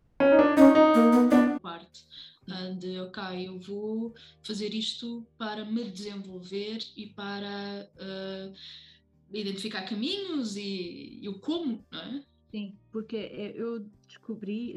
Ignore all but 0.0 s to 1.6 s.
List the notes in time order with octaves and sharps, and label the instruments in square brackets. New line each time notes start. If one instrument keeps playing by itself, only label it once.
[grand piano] C#4
D#4
D4
[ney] C#4 [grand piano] D#4
[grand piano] D#4
[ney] A#3
B3
[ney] B3 [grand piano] D4